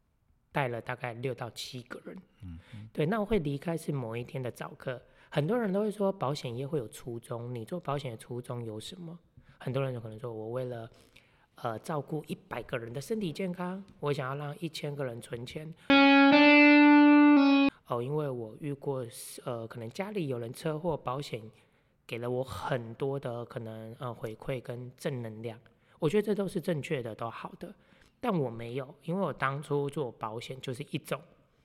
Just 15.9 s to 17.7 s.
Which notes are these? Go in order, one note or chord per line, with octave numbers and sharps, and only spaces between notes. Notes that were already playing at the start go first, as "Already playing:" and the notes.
Already playing: C#4
D4
C#4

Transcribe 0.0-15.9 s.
带了大概六到七个人，嗯，嗯，对。那我会离开是某一天的早课，很多人都会说保险业会有初衷，你做保险的初衷有什么？很多人有可能说我为了呃照顾一百个人的身体健康，我想要让一千个人存钱